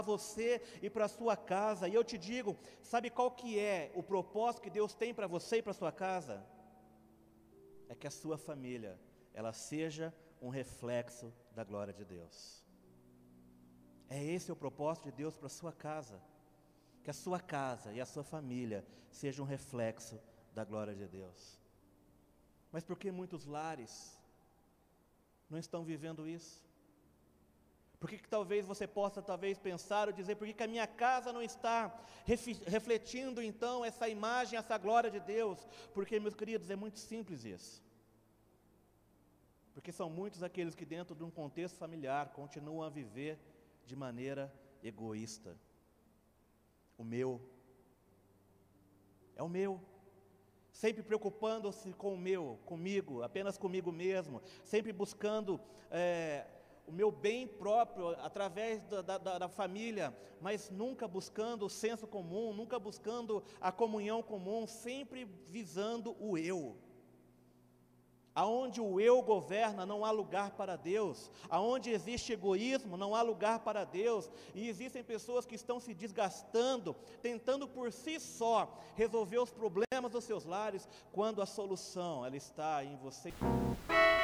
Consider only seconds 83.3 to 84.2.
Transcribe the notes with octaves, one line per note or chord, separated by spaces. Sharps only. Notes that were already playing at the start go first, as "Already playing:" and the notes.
C2 B2 A#3
E4 F#4 G#4 E5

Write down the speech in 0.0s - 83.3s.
você e para a sua casa. E eu te digo, sabe qual que é o propósito que Deus tem para você e para a sua casa? É que a sua família, ela seja um reflexo da glória de Deus. É esse o propósito de Deus para a sua casa. Que a sua casa e a sua família sejam um reflexo da glória de Deus. Mas por que muitos lares não estão vivendo isso? Por que, que talvez você possa talvez pensar ou dizer, por que, que a minha casa não está refletindo então essa imagem, essa glória de Deus? Porque, meus queridos, é muito simples isso. Porque são muitos aqueles que dentro de um contexto familiar continuam a viver de maneira egoísta. O meu é o meu sempre preocupando-se com o meu, comigo, apenas comigo mesmo, sempre buscando é, o meu bem próprio através da, da, da, família, mas nunca buscando o senso comum, nunca buscando a comunhão comum, sempre visando o eu. Aonde o eu governa, não há lugar para Deus. Aonde existe egoísmo, não há lugar para Deus. E existem pessoas que estão se desgastando, tentando por si só resolver os problemas dos seus lares, quando a solução ela está em você